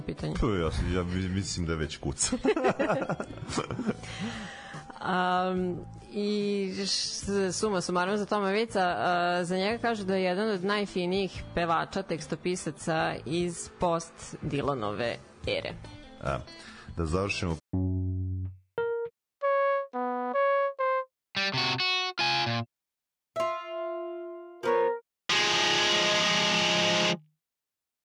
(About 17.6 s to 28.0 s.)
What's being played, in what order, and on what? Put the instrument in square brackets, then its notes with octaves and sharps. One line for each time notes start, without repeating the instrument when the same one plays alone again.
[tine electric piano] F#2
A#4
[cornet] C#5
B3
C#5
C5
[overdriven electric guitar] G3
C3 F#4
F#4
F4 G#5
A#2
[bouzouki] F4 E5
[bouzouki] F3 B3 C#5 [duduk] A#4
[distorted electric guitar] F3 G#3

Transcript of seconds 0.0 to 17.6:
pitanje. Tu ja, ja mislim da je već kuca. Um, I suma sumarom za Toma Vica, uh, za njega kažu da je jedan od najfinijih pevača, tekstopisaca iz post-Dylanove ere. E, da završimo